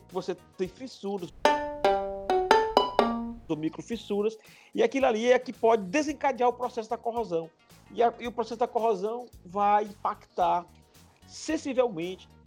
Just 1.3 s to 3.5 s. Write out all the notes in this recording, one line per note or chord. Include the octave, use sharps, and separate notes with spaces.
D4
G3
F#4
A4
B5
A#3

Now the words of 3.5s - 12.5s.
ou microfissuras, e aquilo ali é que pode desencadear o processo da corrosão. E, a, e o processo da corrosão vai impactar sensivelmente